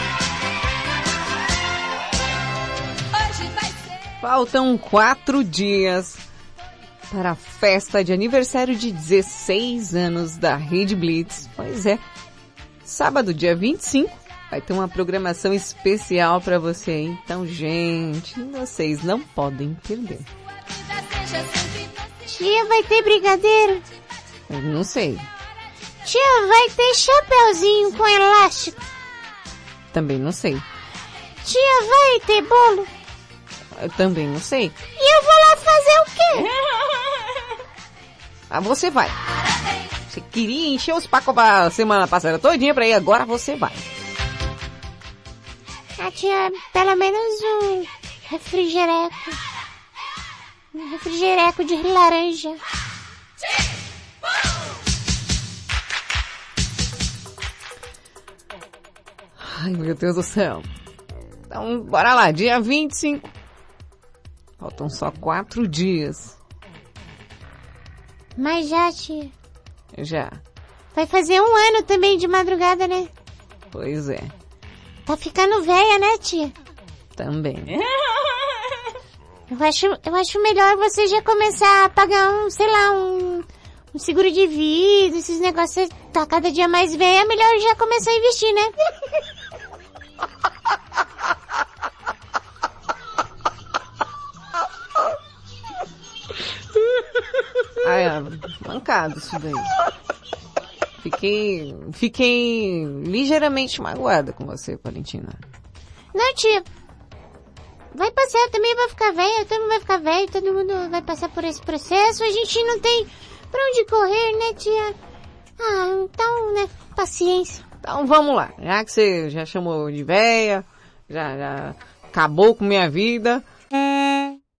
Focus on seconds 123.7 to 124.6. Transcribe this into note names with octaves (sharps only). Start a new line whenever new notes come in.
C#4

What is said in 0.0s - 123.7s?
Faltam quatro dias para a festa de aniversário de 16 anos da Rede Blitz. Pois é, sábado, dia 25, vai ter uma programação especial para você. hein? Então, gente, vocês não podem perder. Tia, vai ter brigadeiro? Eu não sei, Tia, vai ter chapeuzinho com elástico? também não sei, Tia, vai ter bolo? eu também não sei. E eu vou lá fazer o quê? Ah, você vai. Você queria encher os pacos pra semana passada todinha pra ir, agora você vai. Ah, tia, pelo menos um refrigereco. Um refrigereco de laranja. Ai, meu Deus do céu. Então, bora lá, dia 25. Faltam só quatro dias. Mas já, tia. Já. Vai fazer um ano também de madrugada, né? Pois é. Tá ficando velha, né, tia? Também. Eu acho, eu acho melhor você já começar a pagar um, sei lá, um, um seguro de vida, esses negócios, tá cada dia mais velho, é melhor já começar a investir, né? É, mancado isso daí. Fiquei, fiquei ligeiramente magoada com você, Valentina. Não, tia. Vai passar, eu também vou ficar velha, todo mundo vai ficar velho, todo mundo vai passar por esse processo, a gente não tem pra onde correr, né, tia? Ah, então, né, paciência. Então vamos lá, já que você já chamou de véia, já, já acabou com minha vida,